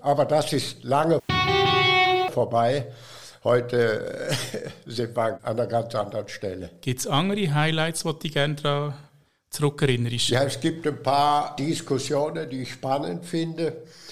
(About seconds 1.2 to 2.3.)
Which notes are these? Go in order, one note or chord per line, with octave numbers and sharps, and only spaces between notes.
F#4
G4
F#4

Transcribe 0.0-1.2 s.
Aber das ist lange